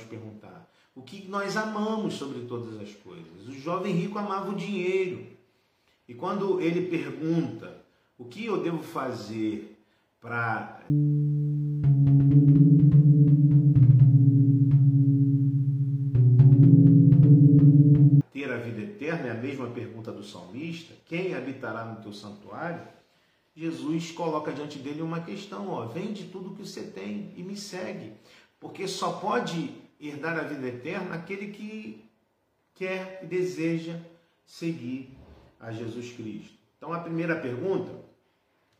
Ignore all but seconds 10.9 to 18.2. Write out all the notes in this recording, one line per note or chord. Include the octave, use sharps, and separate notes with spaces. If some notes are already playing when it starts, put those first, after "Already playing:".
Already playing: D3
C#3
C#3
C#3
D3
D3
E3
C#3
D3
D3
C#3
B2
C#3
B2
C#3
C#3
B2
C#3
D3
E3
E3
C#3
D3
D3
C#3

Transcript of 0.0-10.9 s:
perguntar. O que nós amamos sobre todas as coisas. O jovem rico amava o dinheiro. E quando ele pergunta o que eu devo fazer para